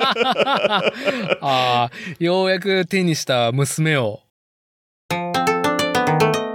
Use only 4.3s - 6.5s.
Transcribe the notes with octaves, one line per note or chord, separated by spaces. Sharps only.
F3
C4
A4
D4
D5
B3
D#3
A3
D#5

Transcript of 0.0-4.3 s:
ああ、ようやく手にした娘を。